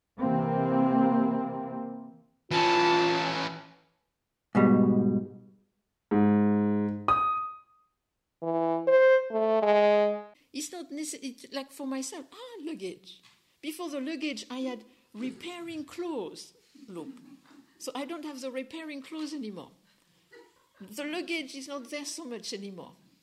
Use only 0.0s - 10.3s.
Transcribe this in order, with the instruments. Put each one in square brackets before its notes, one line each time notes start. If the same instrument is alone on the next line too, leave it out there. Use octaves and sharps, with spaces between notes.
[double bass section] C3 E3 A#3 C4
[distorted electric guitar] E3 C#4 [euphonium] F4 [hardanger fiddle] A5
[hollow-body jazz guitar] G#2 B2 G3
[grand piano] G#2
D#6
[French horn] E3
C5
A3
G#3